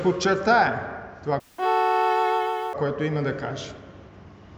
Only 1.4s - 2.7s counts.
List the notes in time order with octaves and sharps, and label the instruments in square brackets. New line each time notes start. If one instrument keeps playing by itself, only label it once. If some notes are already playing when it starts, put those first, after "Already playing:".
[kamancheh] F#4 A4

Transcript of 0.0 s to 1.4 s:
подчертая това,